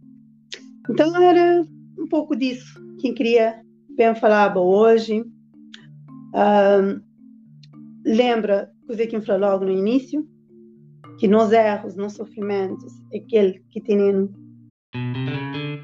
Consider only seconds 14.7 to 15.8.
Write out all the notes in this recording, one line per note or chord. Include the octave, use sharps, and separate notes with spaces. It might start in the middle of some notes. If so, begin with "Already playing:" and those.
B2
C3
D3
C#3
D3